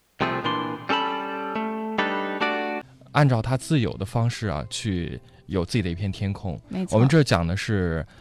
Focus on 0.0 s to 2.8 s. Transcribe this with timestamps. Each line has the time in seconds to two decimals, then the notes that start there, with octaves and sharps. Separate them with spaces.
0.21 C2 C3 F3 A3 G#4
0.44 A#2 E3 D4 C6
0.89 G3 C#4 A4 A5 B5
1.56 A3
1.98 G3 D4 D#4 A4 B4
2.41 A3 D4 F#4 D5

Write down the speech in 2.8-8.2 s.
按照他自有的方式啊，去有自己的一片天空。没错，我们这讲的是